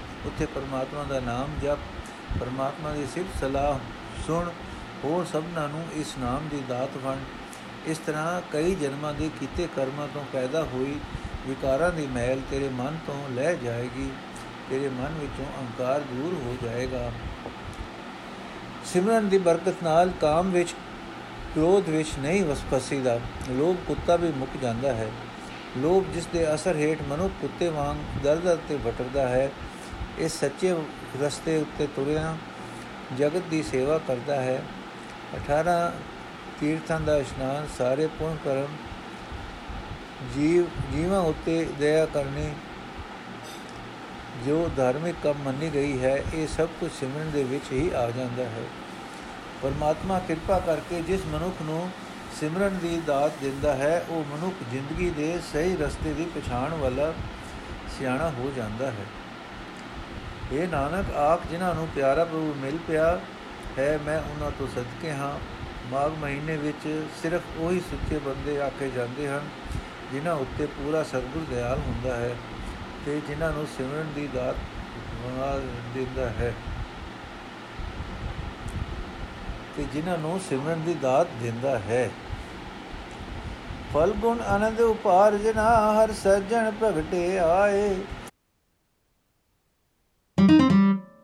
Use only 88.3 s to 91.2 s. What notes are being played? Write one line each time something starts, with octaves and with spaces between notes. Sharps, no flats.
G3
D#4
C4
G3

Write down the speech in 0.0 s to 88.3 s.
ਉੱਥੇ ਪਰਮਾਤਮਾ ਦਾ ਨਾਮ ਜਪ। ਪਰਮਾਤਮਾ ਦੀ ਸਿਫਤ ਸਲਾਹ ਸੁਣ। ਹੋਰ ਸਭਨਾਂ ਨੂੰ ਇਸ ਨਾਮ ਦੀ ਦਾਤ ਵੰਡ। ਇਸ ਤਰ੍ਹਾਂ ਕਈ ਜਨਮਾਂ ਦੇ ਕੀਤੇ ਕਰਮਾਂ ਤੋਂ ਪੈਦਾ ਹੋਈ ਵਿਕਾਰਾਂ ਦੀ ਮਹਿਲ ਤੇਰੇ ਮਨ ਤੋਂ ਲੈ ਜਾਏਗੀ, ਤੇਰੇ ਮਨ ਵਿੱਚੋਂ ਅਹੰਕਾਰ ਦੂਰ ਹੋ ਜਾਏਗਾ। ਸਿਮਰਨ ਦੀ ਬਰਕਤ ਨਾਲ ਕਾਮ ਵਿੱਚ ਕ੍ਰੋਧ ਵਿੱਚ ਨਹੀਂ ਵਸਪਸੀਦਾ ਲੋਭ ਕੁੱਤਾ ਵੀ ਮੁੱਕ ਜਾਂਦਾ ਹੈ। ਲੋਭ ਜਿਸ ਦੇ ਅਸਰ ਹੇਠ ਮਨੁੱਖ ਕੁੱਤੇ ਵਾਂਗ ਦਰਦ ਤੇ ਵਟਰਦਾ ਹੈ ਇਸ ਸੱਚੇ ਰਸਤੇ ਉੱਤੇ ਤੁਰਿਆ ਜਗਤ ਦੀ ਸੇਵਾ ਕਰਦਾ ਹੈ। 18 ਤੀਰਥਾਂ ਦਾ ਇਸ਼ਨਾਨ ਸਾਰੇ ਪੁੰਨ ਕਰਮ ਜੀਵ, ਜੀਵਾਂ ਉੱਤੇ ਦਇਆ ਕਰਨੀ ਜੋ ਧਾਰਮਿਕ ਕੰਮ ਮੰਨੀ ਗਈ ਹੈ, ਇਹ ਸਭ ਕੁਝ ਸਿਮਰਨ ਦੇ ਵਿੱਚ ਹੀ ਆ ਜਾਂਦਾ ਹੈ। ਪਰਮਾਤਮਾ ਕਿਰਪਾ ਕਰਕੇ ਜਿਸ ਮਨੁੱਖ ਨੂੰ ਸਿਮਰਨ ਦੀ ਦਾਤ ਦਿੰਦਾ ਹੈ, ਉਹ ਮਨੁੱਖ ਜ਼ਿੰਦਗੀ ਦੇ ਸਹੀ ਰਸਤੇ ਦੀ ਪਛਾਣ ਵਾਲਾ ਸਿਆਣਾ ਹੋ ਜਾਂਦਾ ਹੈ। ਇਹ ਨਾਨਕ ਆਖ ਜਿਨ੍ਹਾਂ ਨੂੰ ਪਿਆਰਾ ਪ੍ਰਭੂ ਮਿਲ ਪਿਆ ਹੈ, ਮੈਂ ਉਹਨਾਂ ਤੋਂ ਸਦਕੇ ਹਾਂ। ਮਾਘ ਮਹੀਨੇ ਵਿੱਚ ਸਿਰਫ ਉਹੀ ਸੁੱਚੇ ਬੰਦੇ ਆਕੇ ਜਾਂਦੇ ਹਨ, ਜਿਨ੍ਹਾਂ ਉੱਤੇ ਪੂਰਾ ਸਤਿਗੁਰ ਦਿਆਲ ਹੁੰਦਾ ਹੈ ਤੇ ਜਿਨ੍ਹਾਂ ਨੂੰ ਸਿਮਰਨ ਦੀ ਦਾਤ ਬਣਾ ਦਿੰਦਾ ਹੈ। ਤੇ ਜਿਨ੍ਹਾਂ ਨੂੰ ਸਿਮਰਨ ਦੀ ਦਾਤ ਦਿੰਦਾ ਹੈ। ਫਲ ਗੁਣ ਆਨੰਦ ਉਪਾਰ ਜਨਾ, ਹਰ ਸੱਜਣ ਪ੍ਰਗਟੇ ਆਏ।